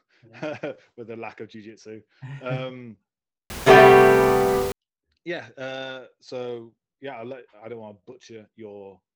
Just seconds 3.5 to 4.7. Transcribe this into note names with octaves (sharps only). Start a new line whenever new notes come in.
C3 G3 A3 B3 G4 G5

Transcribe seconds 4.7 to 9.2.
yeah. Uh, so yeah, I'll let, I don't want to butcher your